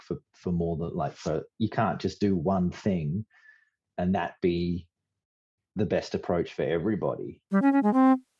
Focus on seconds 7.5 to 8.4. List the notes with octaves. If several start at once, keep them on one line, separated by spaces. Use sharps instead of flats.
G3
C#4
C#4
G#3
C4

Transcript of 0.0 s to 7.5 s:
for, for more than like for you can't just do one thing and that be the best approach for everybody.